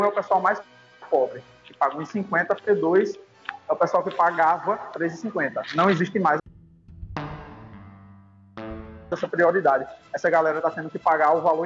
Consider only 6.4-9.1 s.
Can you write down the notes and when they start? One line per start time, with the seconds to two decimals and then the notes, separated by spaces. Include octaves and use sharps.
6.46 E2
6.88 E2
7.02 G2
7.16 D3
7.30 D3
7.51 A2
7.73 G2
8.57 A2
8.70 E2
8.85 E2